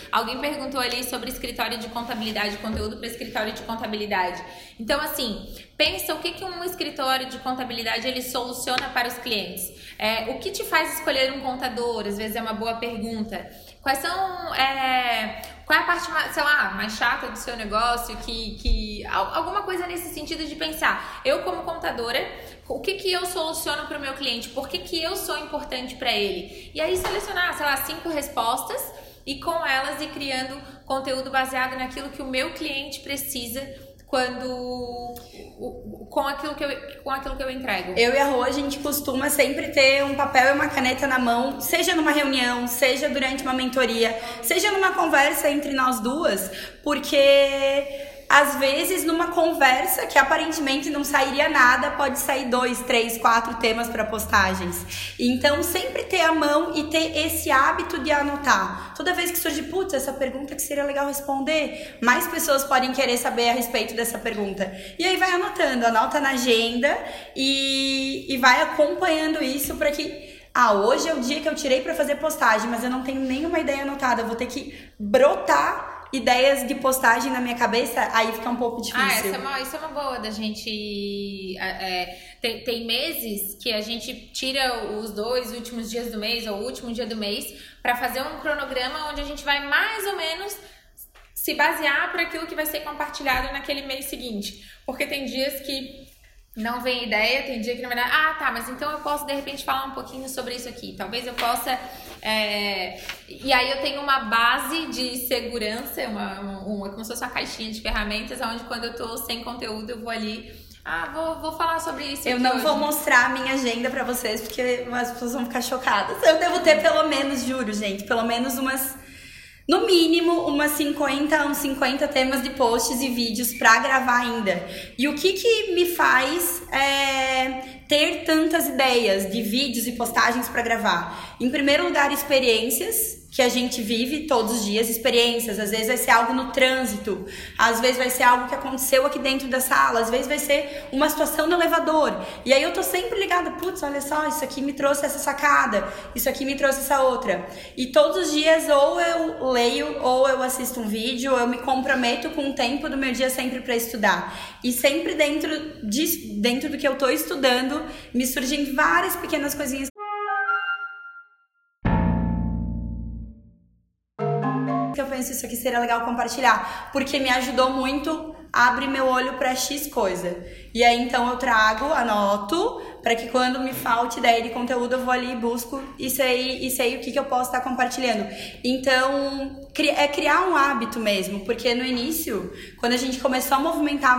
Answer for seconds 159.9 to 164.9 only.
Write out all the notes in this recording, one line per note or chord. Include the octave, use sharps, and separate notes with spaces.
G#4
G5
F6
A#1 F2 A2
D3 G#3 G#4 A#4 F5 A#5
B3 C4 G4 A#4 G5 C6
D5 F5 C6 C#6